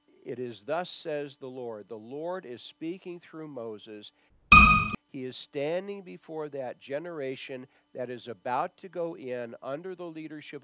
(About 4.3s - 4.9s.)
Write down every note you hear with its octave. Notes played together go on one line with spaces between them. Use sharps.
D#6